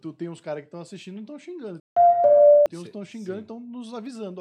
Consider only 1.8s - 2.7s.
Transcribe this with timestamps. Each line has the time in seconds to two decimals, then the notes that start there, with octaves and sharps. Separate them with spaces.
1.96 F5
2.24 D5